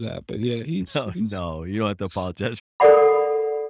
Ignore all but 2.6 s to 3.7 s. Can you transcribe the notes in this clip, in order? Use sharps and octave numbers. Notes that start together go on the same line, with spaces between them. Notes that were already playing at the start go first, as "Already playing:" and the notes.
A4 A#4 D5 F#5 B5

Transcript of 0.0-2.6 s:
that, but yeah, he's no, he's, no, you don't have to apologize